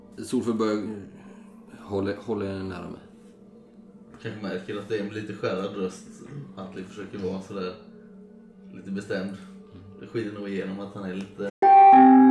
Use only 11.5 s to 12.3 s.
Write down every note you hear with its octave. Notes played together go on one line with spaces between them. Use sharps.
G4 G5
C4 G#5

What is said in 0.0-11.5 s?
Solför börjar hålla, hålla nära mig. Kanske märker att det är med lite skärrad röst. Huntley försöker vara sådär lite bestämd. Det skiner nog igenom att han är Jag lite...